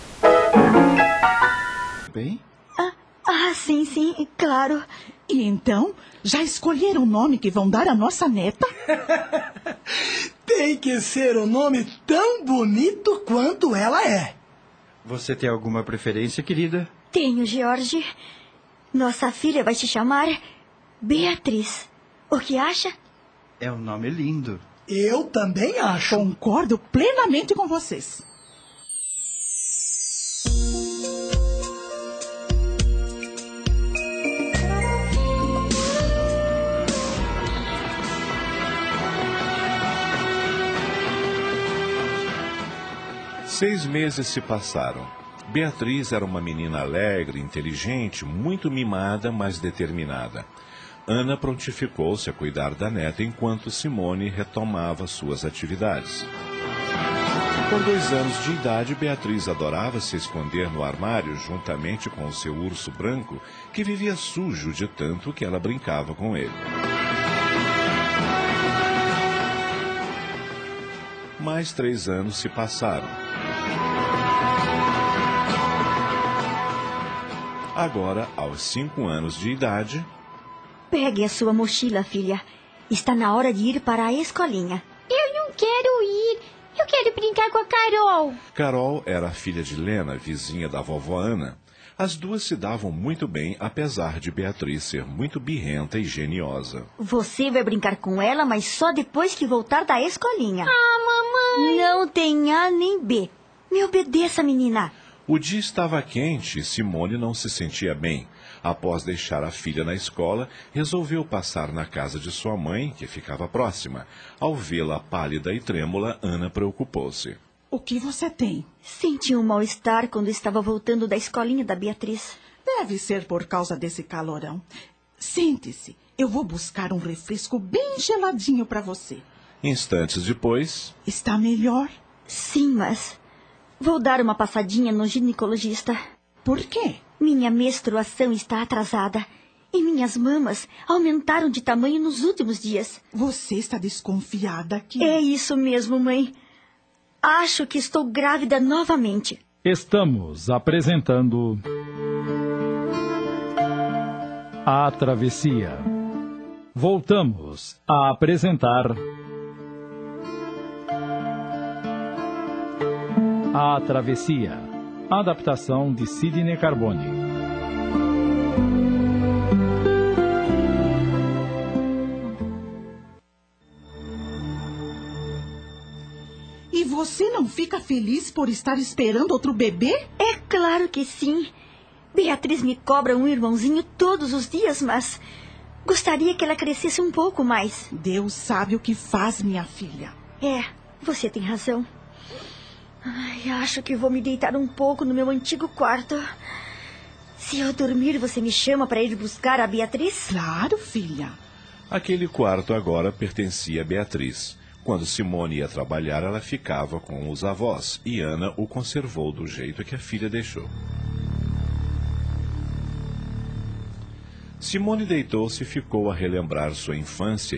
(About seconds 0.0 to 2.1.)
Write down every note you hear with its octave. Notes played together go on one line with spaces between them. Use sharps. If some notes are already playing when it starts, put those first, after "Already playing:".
E4 G#4 A4 B4 D#5 E5
A1 E2 A2 C#3 A#3 G#5
F3 C#4 D4 F4 A#4 F5
E5 G#5 G#6 B6 E7
F#5 A#5 D6 F6 A#6
B5 F#6 A6 A#6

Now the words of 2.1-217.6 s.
bem? Ah, sim, sim, claro. E então, já escolheram o nome que vão dar à nossa neta? Tem que ser um nome tão bonito quanto ela é. Você tem alguma preferência, querida? Tenho, George. Nossa filha vai se chamar Beatriz. O que acha? É um nome lindo. Eu também acho. Concordo plenamente com vocês. Seis meses se passaram. Beatriz era uma menina alegre, inteligente, muito mimada, mas determinada. Ana prontificou-se a cuidar da neta enquanto Simone retomava suas atividades. Com dois anos de idade, Beatriz adorava se esconder no armário juntamente com o seu urso branco, que vivia sujo de tanto que ela brincava com ele. Mais três anos se passaram. Agora, aos cinco anos de idade, Pegue a sua mochila, filha. Está na hora de ir para a escolinha. Eu não quero ir. Eu quero brincar com a Carol. Carol era a filha de Lena, vizinha da vovó Ana. As duas se davam muito bem, apesar de Beatriz ser muito birrenta e geniosa. Você vai brincar com ela, mas só depois que voltar da escolinha. Ah, mamãe. Não tem A nem B. Me obedeça, menina. O dia estava quente e Simone não se sentia bem. Após deixar a filha na escola, resolveu passar na casa de sua mãe, que ficava próxima. Ao vê-la pálida e trêmula, Ana preocupou-se. O que você tem? Senti um mal-estar quando estava voltando da escolinha da Beatriz. Deve ser por causa desse calorão. Sente-se. Eu vou buscar um refresco bem geladinho para você. Instantes depois, Está melhor? Sim, mas vou dar uma passadinha no ginecologista. Por quê? Minha menstruação está atrasada e minhas mamas aumentaram de tamanho nos últimos dias. Você está desconfiada que. É isso mesmo, mãe. Acho que estou grávida novamente. Estamos apresentando. A Travessia. Voltamos a apresentar. A Travessia. Adaptação de Sidney Carbone. E você não fica feliz por estar esperando outro bebê? É claro que sim. Beatriz me cobra um irmãozinho todos os dias, mas gostaria que ela crescesse um pouco mais. Deus sabe o que faz, minha filha. É, você tem razão. Ai, acho que vou me deitar um pouco no meu antigo quarto. Se eu dormir, você me chama para ir buscar a Beatriz? Claro, filha. aquele quarto agora pertencia a Beatriz. Quando Simone ia trabalhar, ela ficava com os avós e Ana o conservou do jeito que a filha deixou. Simone deitou-se e ficou a relembrar sua infância